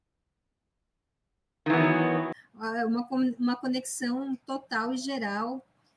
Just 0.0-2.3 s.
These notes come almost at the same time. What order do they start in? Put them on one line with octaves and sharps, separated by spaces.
D#3 E3 B3 F#3